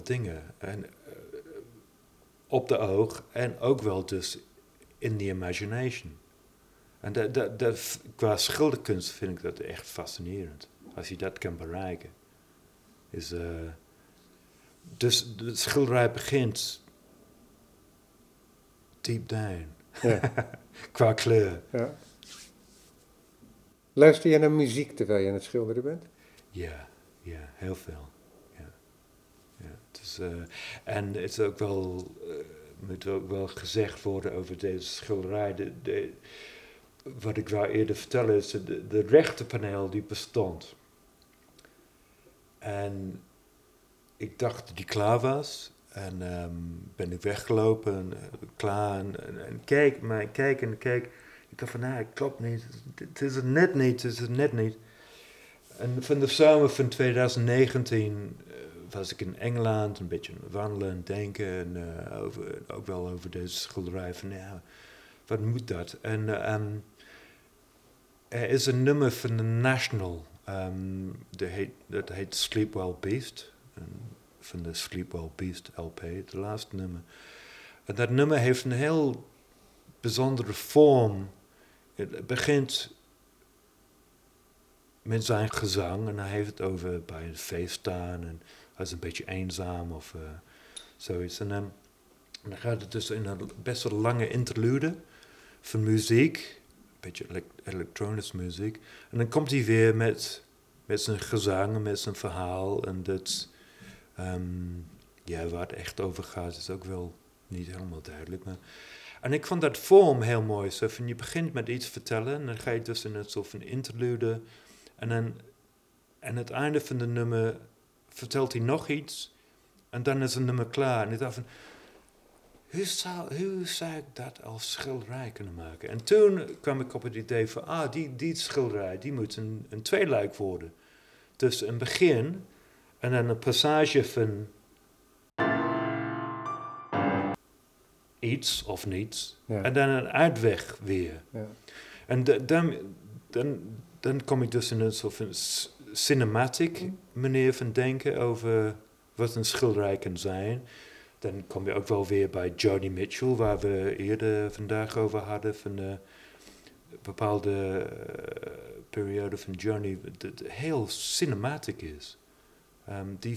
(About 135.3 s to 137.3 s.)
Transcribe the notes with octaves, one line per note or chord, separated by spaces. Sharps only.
C#2 A#2 E4 A6
D6
G#1 C#2 G2